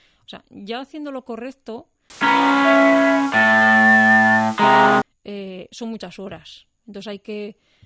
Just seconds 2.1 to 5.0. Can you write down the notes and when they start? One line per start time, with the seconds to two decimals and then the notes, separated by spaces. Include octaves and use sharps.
2.23 C#4 B4 A#5
2.64 E5
3.34 A2 A6
4.59 C3 G#3 A#5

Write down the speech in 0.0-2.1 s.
O sea, ya haciendo lo correcto